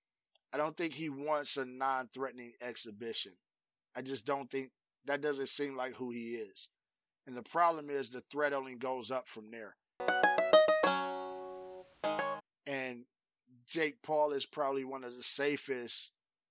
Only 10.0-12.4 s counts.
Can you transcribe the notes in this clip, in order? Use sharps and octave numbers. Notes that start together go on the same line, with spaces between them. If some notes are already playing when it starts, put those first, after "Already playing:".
Already playing: F#3 B3
F#5
G#5
E5
D#5
D#5
F#3 C#4 C#5
D#3 G#3
C#5